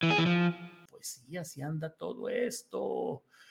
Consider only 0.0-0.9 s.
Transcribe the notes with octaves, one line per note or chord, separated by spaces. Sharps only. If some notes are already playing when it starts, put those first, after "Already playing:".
E3
G#4
E3
F3